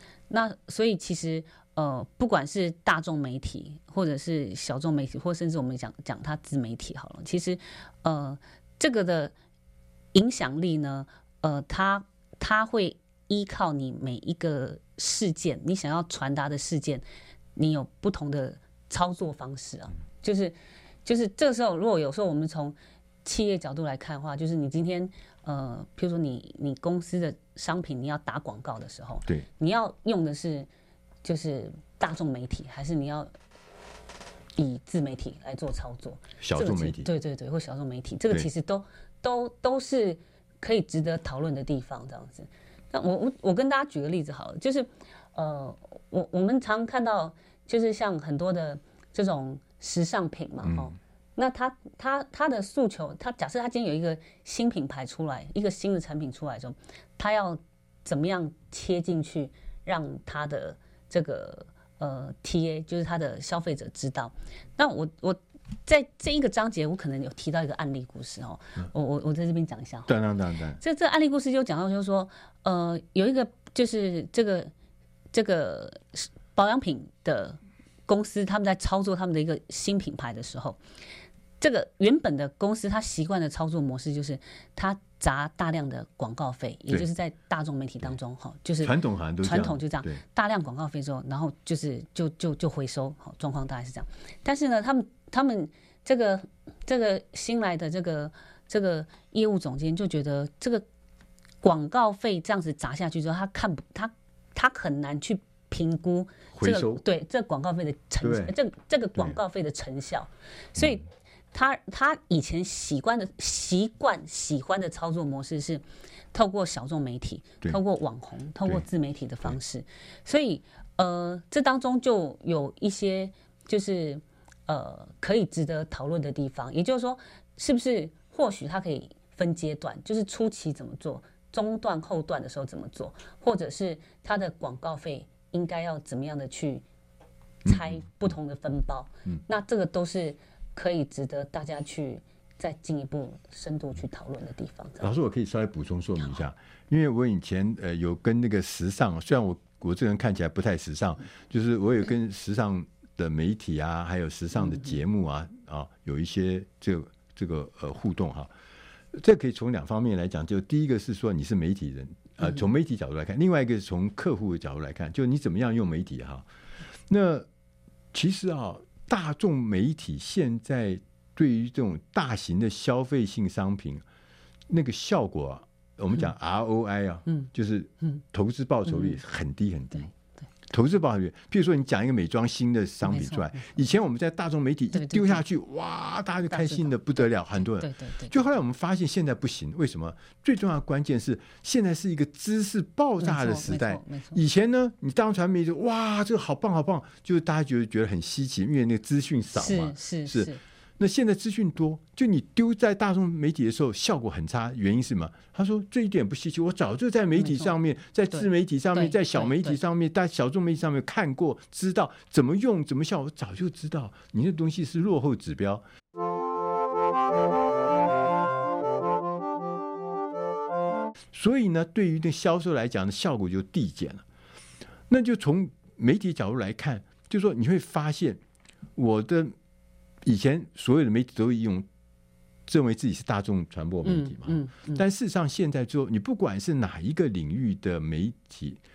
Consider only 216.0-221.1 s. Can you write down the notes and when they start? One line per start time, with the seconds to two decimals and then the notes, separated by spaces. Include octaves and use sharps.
216.16 F3 F4 A4
216.35 C4
216.54 F3
216.73 C4
216.92 F3 F4 A4
217.10 C4 G4 C5
217.30 F3 A4 D5
217.48 C4 A4 D5
217.67 C3
217.87 F3 D4
218.05 C3 C5 F5
218.24 F3 D4
218.43 C3
218.62 F3 D4
218.80 C3 A4 D5
219.00 F3 D4 F4 A4
219.18 F3 F4
219.38 D4 G4
219.56 F3 G4
219.75 D4
219.94 F3
220.12 D4
220.32 F3 A4 D5
220.51 D4
220.69 F3 C5 F5
220.88 A3 D4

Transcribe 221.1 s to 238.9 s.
所以呢，对于那销售来讲的效果就递减了。那就从媒体角度来看，就说你会发现，我的以前所有的媒体都用。认为自己是大众传播媒体嘛？嗯嗯嗯、但事实上，现在就你不管是哪一个领域的媒体，